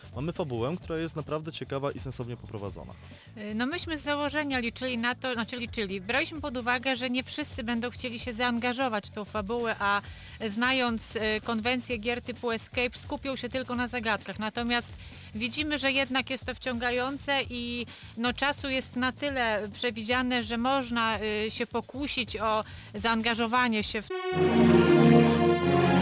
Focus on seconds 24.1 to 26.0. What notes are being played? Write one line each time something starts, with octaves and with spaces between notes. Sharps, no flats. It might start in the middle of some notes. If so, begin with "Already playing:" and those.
Already playing: F#4
F2 D#3 A#3
F4
F4
F2 C#3 F#3 C#4